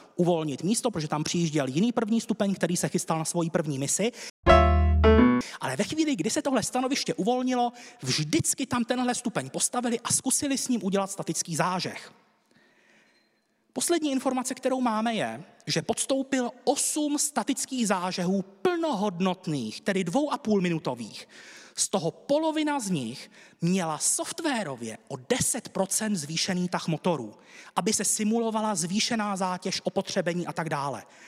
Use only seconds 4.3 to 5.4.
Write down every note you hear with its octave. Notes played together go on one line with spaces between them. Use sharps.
D#2 G3 F4 C#5 E5
A3
B2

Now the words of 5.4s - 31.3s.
ale ve chvíli, kdy se tohle stanoviště uvolnilo, vždycky tam tenhle stupeň postavili a zkusili s ním udělat statický zážeh. Poslední informace, kterou máme, je, že podstoupil osm statických zážehů plnohodnotných, tedy dvou a půl minutových. Z toho polovina z nich měla softwarově o 10% zvýšený tah motorů, aby se simulovala zvýšená zátěž, opotřebení a tak dále.